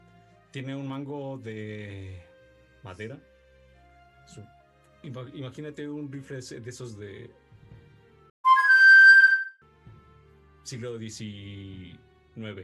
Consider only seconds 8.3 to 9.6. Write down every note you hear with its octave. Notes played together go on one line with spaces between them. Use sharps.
C6
G#6
G6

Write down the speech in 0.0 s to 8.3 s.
tiene un mango de madera. Imagínate un rifle de esos de